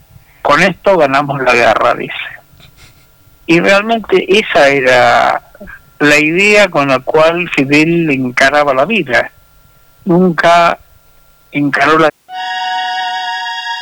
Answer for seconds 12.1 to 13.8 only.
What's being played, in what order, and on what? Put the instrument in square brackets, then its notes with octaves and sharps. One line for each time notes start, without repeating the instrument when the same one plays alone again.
[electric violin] F#5 [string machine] A#5 G#6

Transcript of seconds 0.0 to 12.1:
Con esto ganamos la guerra, dice. Y realmente esa era la idea con la cual Fidel encaraba la vida. Nunca encaró la